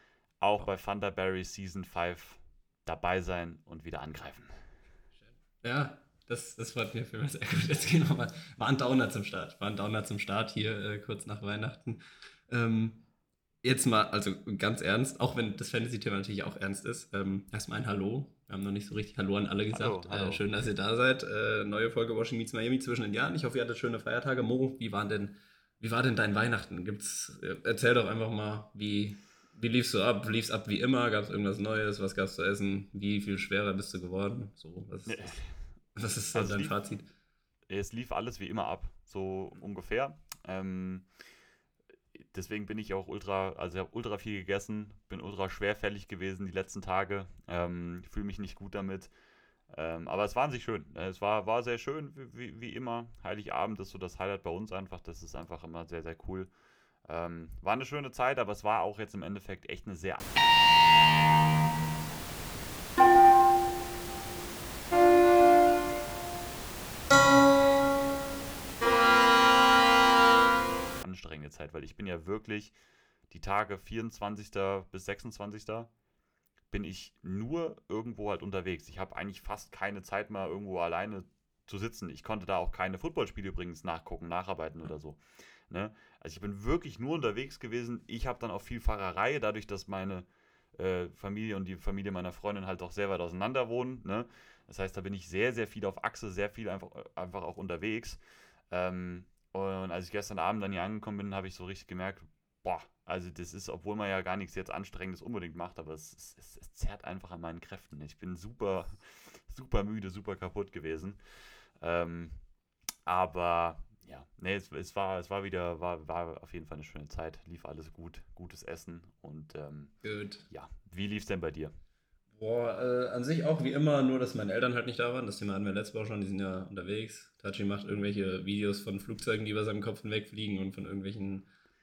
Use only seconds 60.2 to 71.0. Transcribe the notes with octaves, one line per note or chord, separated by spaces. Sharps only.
D#2 A#5
F4 G5
D4 F4
C#4 B5
A#3 C4 F4 A#4 B4